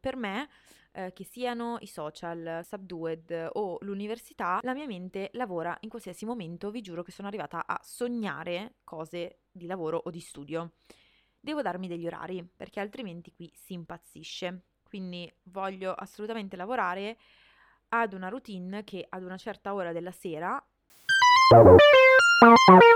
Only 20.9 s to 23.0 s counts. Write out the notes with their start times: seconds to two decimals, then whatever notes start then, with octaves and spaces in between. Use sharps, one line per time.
21.09 G6
21.22 B5
21.36 C6
21.51 A#2
21.65 F#2
21.79 D5
21.93 C5
22.19 F6
22.42 A#3
22.56 C6
22.68 F#3
22.80 A#4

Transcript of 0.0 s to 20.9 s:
Per me, eh, che siano i social, Subdued o l'università, la mia mente lavora in qualsiasi momento. Vi giuro che sono arrivata a sognare cose di lavoro o di studio. Devo darmi degli orari, perché altrimenti qui si impazzisce. Quindi voglio assolutamente lavorare ad una routine che ad una certa ora della sera